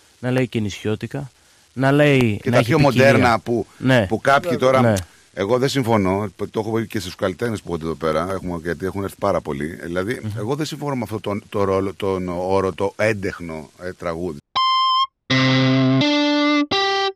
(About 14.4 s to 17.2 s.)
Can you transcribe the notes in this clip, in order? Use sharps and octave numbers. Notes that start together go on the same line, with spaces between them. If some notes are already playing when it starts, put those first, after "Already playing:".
C6
C3
D4
G4